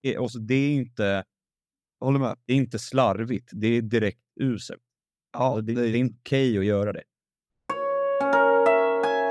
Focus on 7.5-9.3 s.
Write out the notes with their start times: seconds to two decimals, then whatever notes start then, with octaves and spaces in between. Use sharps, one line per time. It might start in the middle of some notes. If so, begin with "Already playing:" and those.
7.69 C#5
8.20 C#4
8.33 A#4
8.66 E5
9.03 G#5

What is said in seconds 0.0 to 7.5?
Och så det är inte, håller med. det är inte slarvigt, det är direkt uselt. Ja, Alltså, det, det är inte okej att göra det.